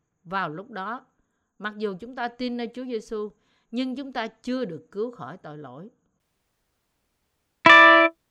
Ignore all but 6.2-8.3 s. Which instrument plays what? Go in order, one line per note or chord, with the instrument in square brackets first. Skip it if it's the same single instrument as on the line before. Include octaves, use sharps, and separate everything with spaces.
[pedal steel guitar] E4 D5